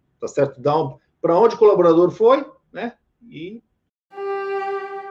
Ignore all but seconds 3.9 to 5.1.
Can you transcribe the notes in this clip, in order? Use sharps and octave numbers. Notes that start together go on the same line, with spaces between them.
G4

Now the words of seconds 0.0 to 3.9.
tá certo? Para onde o colaborador foi, né? E